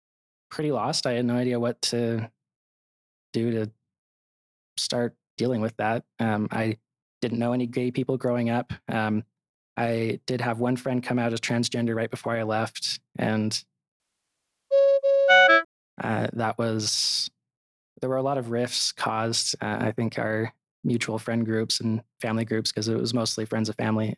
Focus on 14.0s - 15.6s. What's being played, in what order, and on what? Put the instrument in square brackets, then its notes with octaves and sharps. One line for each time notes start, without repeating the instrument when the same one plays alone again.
[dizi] C#5
C#5
[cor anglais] F#5
E4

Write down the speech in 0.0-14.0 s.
pretty lost. I had no idea what to do to start dealing with that. Um, I didn't know any gay people growing up. Um, I did have one friend come out as transgender right before I left, and